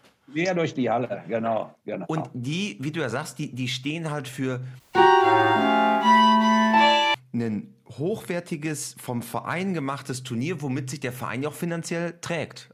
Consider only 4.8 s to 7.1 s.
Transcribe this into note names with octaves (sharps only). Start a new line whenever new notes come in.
F#4 G4 A#5
A2 D#4 F5
F3 A3 C#4
A3 B5
B5
E4 D5 A5